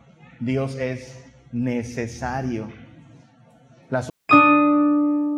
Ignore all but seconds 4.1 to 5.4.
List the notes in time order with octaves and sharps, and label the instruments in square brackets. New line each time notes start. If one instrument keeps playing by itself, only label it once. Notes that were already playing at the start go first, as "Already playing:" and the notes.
[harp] D4 D#6 D#7